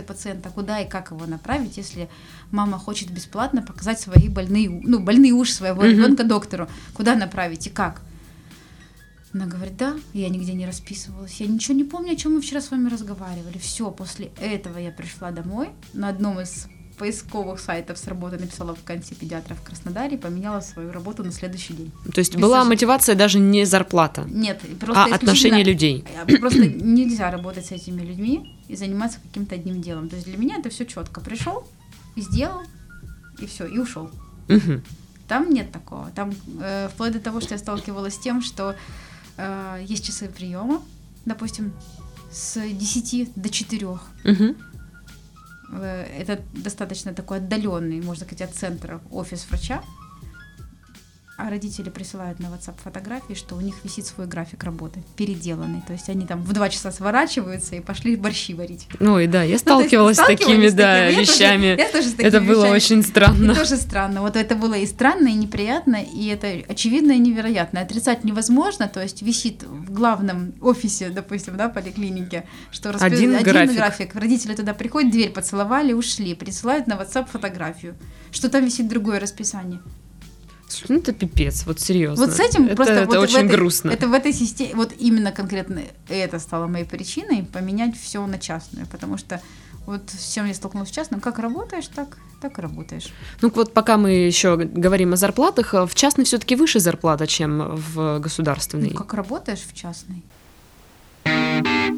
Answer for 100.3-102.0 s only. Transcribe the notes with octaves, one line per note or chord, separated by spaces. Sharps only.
D#3 B3 D#4 G#4
G4 A5